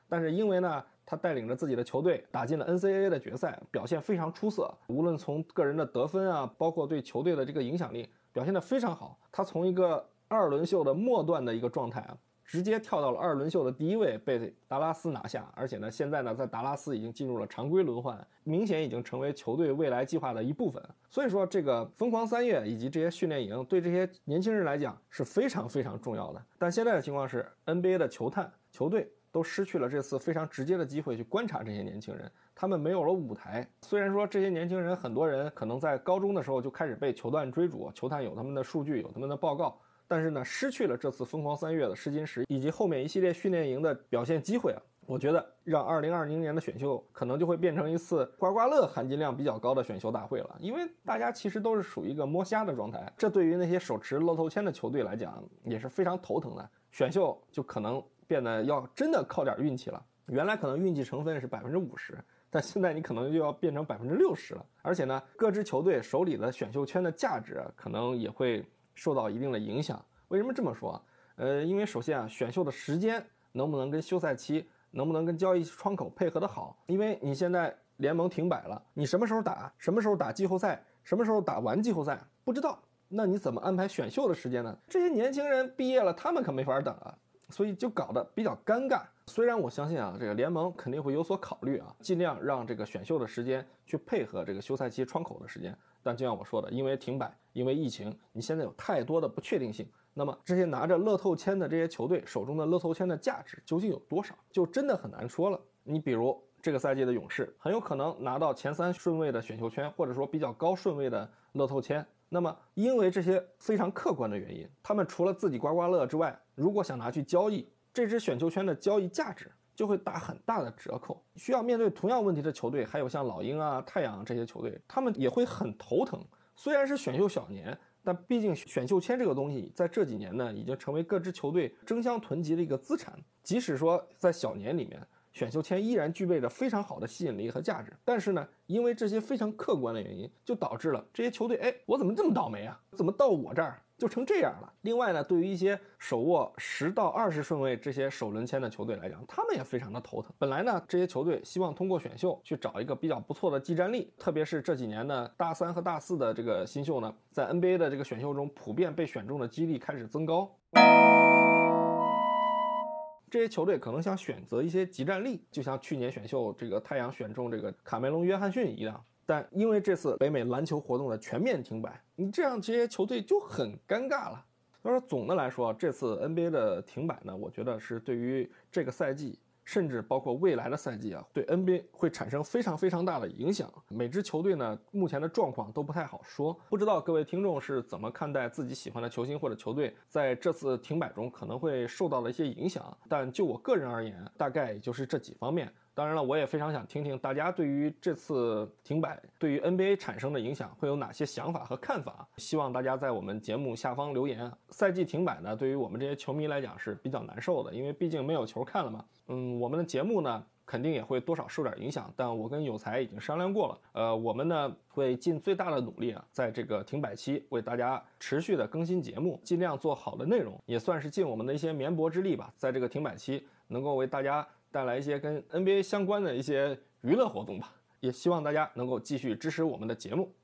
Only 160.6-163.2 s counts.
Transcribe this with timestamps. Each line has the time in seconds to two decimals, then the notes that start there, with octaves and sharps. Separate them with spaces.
160.76 E3 A3 B3 D#5 F5 F#5 A#5 D7
161.98 B5